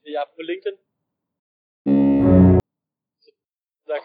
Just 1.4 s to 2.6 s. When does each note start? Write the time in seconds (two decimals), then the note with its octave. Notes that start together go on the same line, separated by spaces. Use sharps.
1.86 C#2
2.18 B1 F#2 F#3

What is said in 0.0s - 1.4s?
Jeg er på LinkedIn.